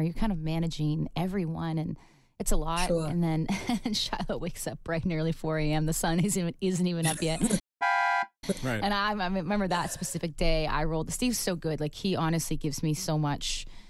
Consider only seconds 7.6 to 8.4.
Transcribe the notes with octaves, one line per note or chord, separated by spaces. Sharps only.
F5 G5 G#5 B5